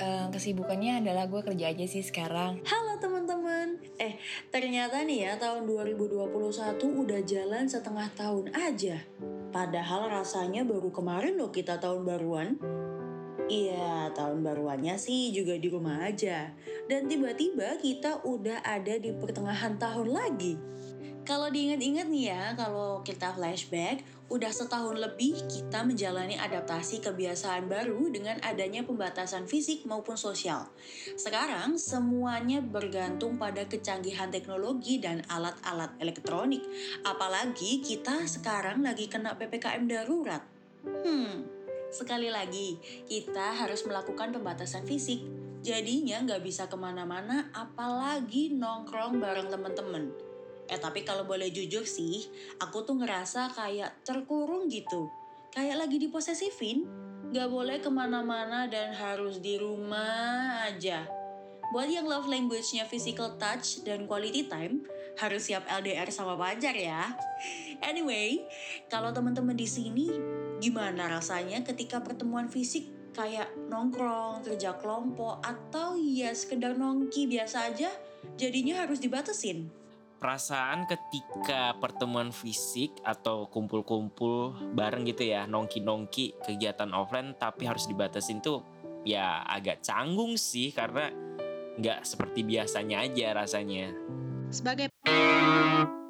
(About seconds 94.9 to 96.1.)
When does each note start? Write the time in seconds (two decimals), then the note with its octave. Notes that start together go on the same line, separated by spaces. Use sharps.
95.07 D#3 C#4 E4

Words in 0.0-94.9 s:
Uh, kesibukannya adalah gue kerja aja sih sekarang. Halo teman-teman. Eh, ternyata nih ya tahun 2021 udah jalan setengah tahun aja. Padahal rasanya baru kemarin loh kita tahun baruan. Iya, tahun baruannya sih juga di rumah aja. Dan tiba-tiba kita udah ada di pertengahan tahun lagi. Kalau diingat-ingat nih ya, kalau kita flashback, udah setahun lebih kita menjalani adaptasi kebiasaan baru dengan adanya pembatasan fisik maupun sosial. Sekarang semuanya bergantung pada kecanggihan teknologi dan alat-alat elektronik. Apalagi kita sekarang lagi kena PPKM darurat. Hmm, sekali lagi kita harus melakukan pembatasan fisik. Jadinya nggak bisa ke mana-mana apalagi nongkrong bareng temen-temen. Eh tapi kalau boleh jujur sih, aku tuh ngerasa kayak terkurung gitu. Kayak lagi diposesifin, gak boleh ke mana-mana dan harus di rumah aja. Buat yang love language-nya physical touch dan quality time, harus siap LDR sama pacar ya. Anyway, kalau teman-teman di sini gimana rasanya ketika pertemuan fisik kayak nongkrong, kerja kelompok, atau ya sekedar nongki biasa aja, jadinya harus dibatasin perasaan ketika pertemuan fisik atau kumpul-kumpul bareng gitu ya nongki-nongki kegiatan offline tapi harus dibatasin tuh ya agak canggung sih karena nggak seperti biasanya aja rasanya. Sebagai